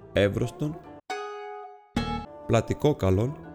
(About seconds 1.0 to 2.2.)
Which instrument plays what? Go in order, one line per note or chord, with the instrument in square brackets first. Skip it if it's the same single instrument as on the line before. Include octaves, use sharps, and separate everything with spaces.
[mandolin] G#4 F#5
[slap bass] D#1 A#3 [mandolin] A4 G#5